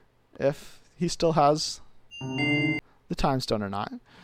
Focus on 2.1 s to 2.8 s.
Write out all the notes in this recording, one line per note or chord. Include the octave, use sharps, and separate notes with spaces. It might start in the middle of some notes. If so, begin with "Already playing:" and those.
Already playing: F7
C3
D3 C7
D#3